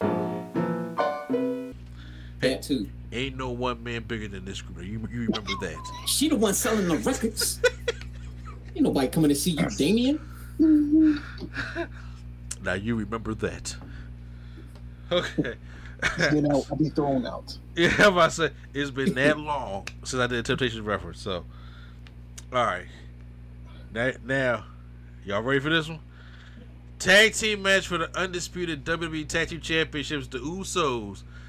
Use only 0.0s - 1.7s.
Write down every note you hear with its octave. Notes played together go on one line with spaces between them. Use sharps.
A#1 G#2 F3
A#2 E3 F3
D5 F#5 C6 D6
C3 B4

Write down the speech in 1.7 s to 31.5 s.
That too. Ain't no one man bigger than this group. You you remember that? She the one selling the records. Ain't nobody coming to see you, Damian. Now you remember that. Okay. You know, I'll be thrown out. Yeah, I said it's been that long since I did a Temptation reference. So, all right, now, now, y'all ready for this one? Tag team match for the undisputed WWE Tag Team Championships. The Usos